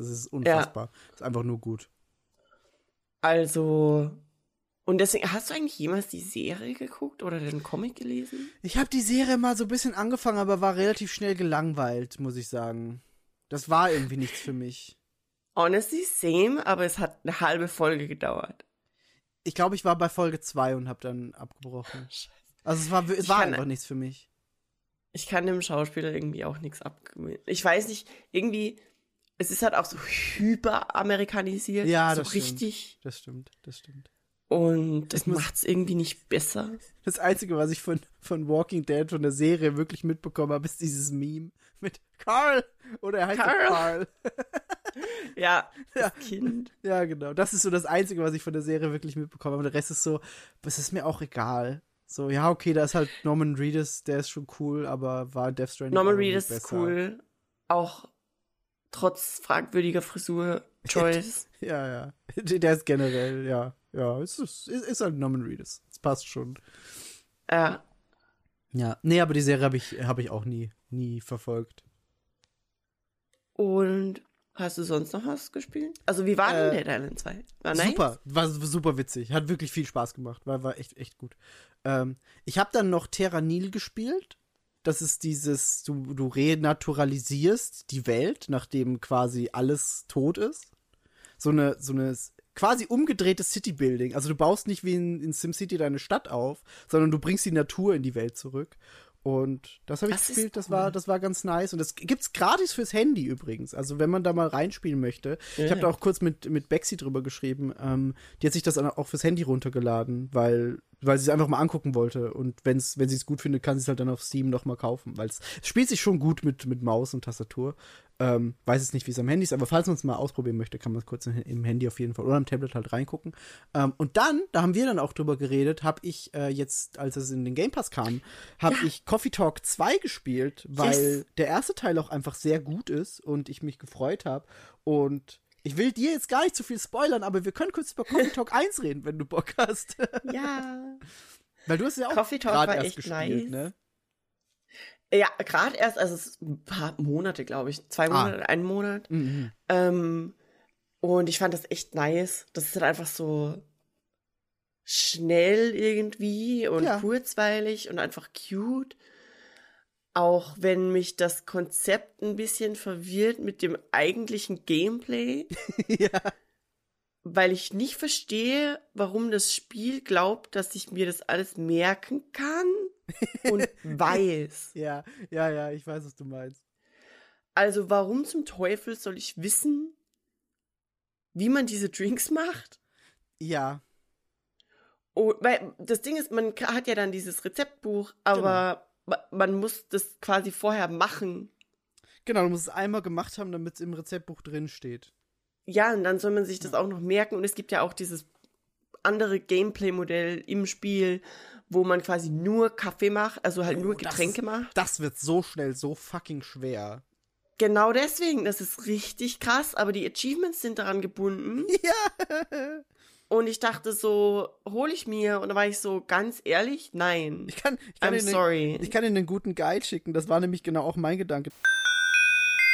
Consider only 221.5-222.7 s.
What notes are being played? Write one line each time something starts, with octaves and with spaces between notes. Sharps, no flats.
G6
F#6
D#7
C7